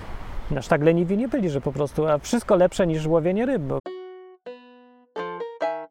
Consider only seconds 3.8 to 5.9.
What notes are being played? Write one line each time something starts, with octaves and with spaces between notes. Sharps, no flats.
F#4
B3
F3 A3 A4
A#4
D#3 E5 G#5